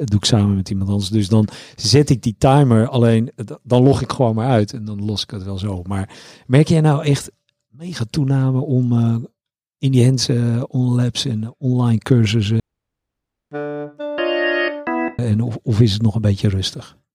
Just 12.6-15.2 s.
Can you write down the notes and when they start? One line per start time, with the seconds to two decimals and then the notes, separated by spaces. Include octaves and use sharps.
13.53 D3
13.99 D4
14.18 F4 C#5 D#5
14.87 B3 E4